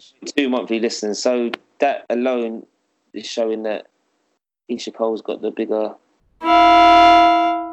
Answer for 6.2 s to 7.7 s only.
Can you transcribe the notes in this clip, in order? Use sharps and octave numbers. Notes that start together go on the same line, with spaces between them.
E4 F5